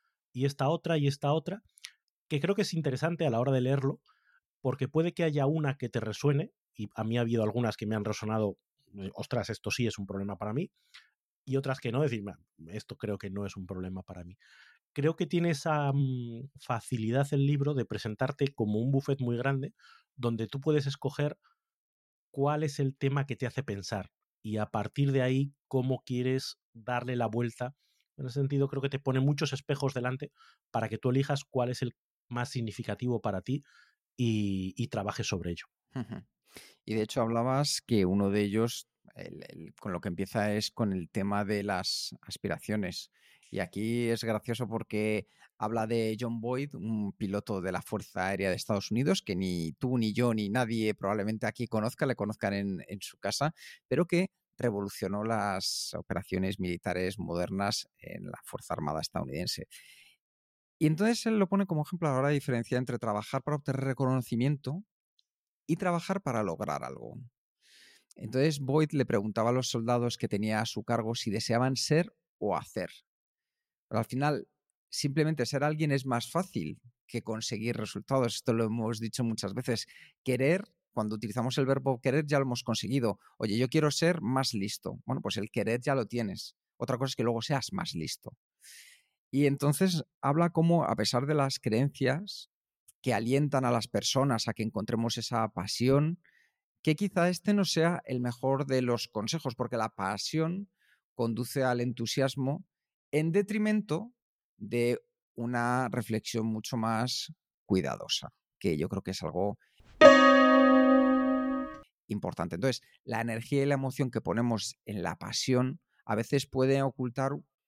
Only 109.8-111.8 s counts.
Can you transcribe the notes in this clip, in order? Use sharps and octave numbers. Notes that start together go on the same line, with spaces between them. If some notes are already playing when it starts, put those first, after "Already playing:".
C4 D#4 C#5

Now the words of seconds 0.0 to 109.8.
y esta otra y esta otra, que creo que es interesante a la hora de leerlo, porque puede que haya una que te resuene, y a mí ha habido algunas que me han resonado ostras, esto sí es un problema para mí, y otras que no, decir, esto creo que no es un problema para mí. Creo que tiene esa mm, facilidad el libro de presentarte como un buffet muy grande, donde tú puedes escoger cuál es el tema que te hace pensar y a partir de ahí cómo quieres darle la vuelta. En ese sentido, creo que te pone muchos espejos delante para que tú elijas cuál es el más significativo para ti y, trabajes sobre ello. Y de hecho hablabas que uno de ellos, con lo que empieza es con el tema de las aspiraciones. Y aquí es gracioso porque habla de John Boyd, un piloto de la Fuerza Aérea de Estados Unidos, que ni tú, ni yo, ni nadie probablemente aquí conozca, le conozcan en, su casa, pero que revolucionó las operaciones militares modernas en la Fuerza Armada estadounidense. Y entonces él lo pone como ejemplo a la hora de entre trabajar para obtener reconocimiento y trabajar para lograr algo. Entonces Boyd le preguntaba a los soldados que tenía a su cargo si deseaban ser o hacer. Pero al final, simplemente ser alguien es más fácil que conseguir resultados. Esto lo hemos dicho muchas veces. Querer, cuando utilizamos el verbo querer, ya lo hemos conseguido. Oye, yo quiero ser más listo. Bueno, pues el querer ya lo tienes. Otra cosa es que luego seas más listo. Y entonces habla como, a pesar de las creencias que alientan a las personas a que encontremos esa pasión, que quizá este no sea el mejor de los consejos, porque la pasión conduce al entusiasmo en detrimento de una reflexión mucho más cuidadosa, que yo creo que es algo